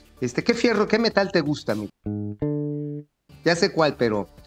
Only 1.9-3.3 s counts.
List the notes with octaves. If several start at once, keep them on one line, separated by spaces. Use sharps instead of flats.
G#2
D3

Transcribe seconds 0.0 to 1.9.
este, ¿qué fierro, qué metal te gusta?